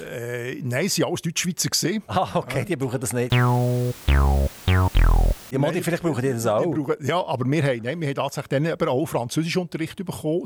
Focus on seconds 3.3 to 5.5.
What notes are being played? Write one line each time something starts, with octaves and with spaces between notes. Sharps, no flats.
B2
C#2
F#2
E1